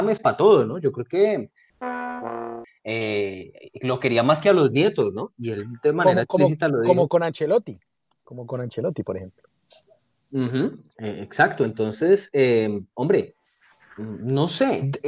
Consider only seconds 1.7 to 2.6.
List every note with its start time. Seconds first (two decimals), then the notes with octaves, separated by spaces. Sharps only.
1.82 B3
2.22 A#2